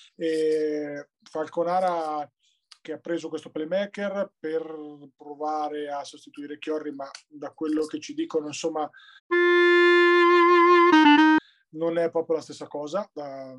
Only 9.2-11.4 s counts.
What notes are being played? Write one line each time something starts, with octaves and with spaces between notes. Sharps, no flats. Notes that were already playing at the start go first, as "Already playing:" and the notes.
F4
D#4
D4
D#4